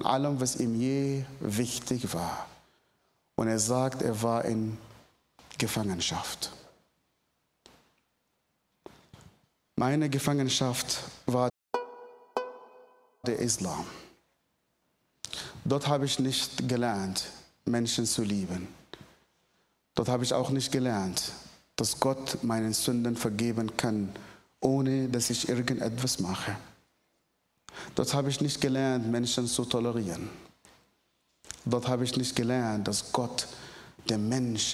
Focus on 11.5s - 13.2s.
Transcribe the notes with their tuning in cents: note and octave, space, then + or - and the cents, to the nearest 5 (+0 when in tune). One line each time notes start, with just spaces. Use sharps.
B4 -25
B4 +20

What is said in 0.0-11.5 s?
allem, was ihm je wichtig war. Und er sagt, er war in Gefangenschaft. Meine Gefangenschaft war